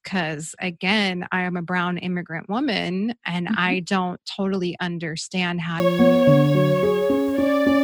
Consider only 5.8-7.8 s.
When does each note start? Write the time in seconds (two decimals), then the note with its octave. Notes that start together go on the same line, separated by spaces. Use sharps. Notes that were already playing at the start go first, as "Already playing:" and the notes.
Already playing: F3 C#5
5.99 B3
6.27 D3
6.54 F#3
6.83 G#4
7.10 C#4
7.38 C#4 D5
7.66 C#4